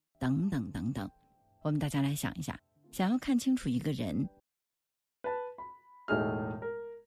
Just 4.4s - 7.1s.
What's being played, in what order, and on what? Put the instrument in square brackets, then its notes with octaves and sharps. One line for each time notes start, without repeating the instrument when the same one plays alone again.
[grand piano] B4 A5
B5
E1 A2 A3 D#4 G#4 F6
A#4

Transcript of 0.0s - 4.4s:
等等等等。我们大家来想一下，想要看清楚一个人，